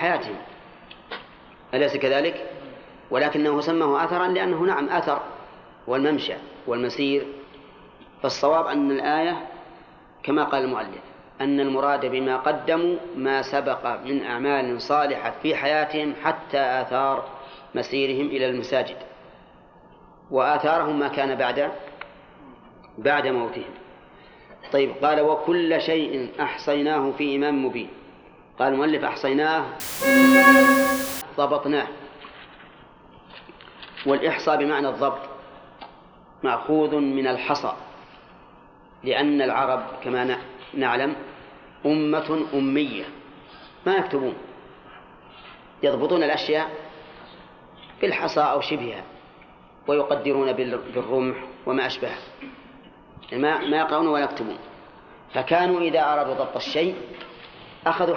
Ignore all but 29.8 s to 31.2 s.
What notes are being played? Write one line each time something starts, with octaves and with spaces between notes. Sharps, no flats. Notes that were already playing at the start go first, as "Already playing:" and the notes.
C4 C#5